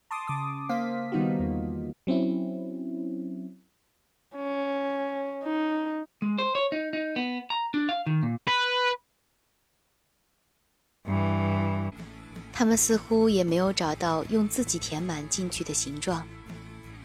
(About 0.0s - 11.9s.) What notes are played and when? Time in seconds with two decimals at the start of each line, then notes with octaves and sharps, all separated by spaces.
0.11 A5 C6 D6 D#6
0.27 C#3 D6 D#6
0.69 A#3 C5 F5 B6
1.12 D#3 G3 B3 D#4 F4 F#4
1.39 E2 A#3
2.07 F#3 C4 C#4 E4
4.36 C#4
5.44 D#4
6.22 G#3
6.38 C5
6.55 C#5
6.72 D#4
6.93 D#4
7.16 B3
7.50 A#5
7.74 D4
7.89 F5
8.06 D#3
8.22 A#2
8.48 B4
11.06 G2 E3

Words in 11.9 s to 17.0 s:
他们似乎也没有找到用自己填满进去的形状。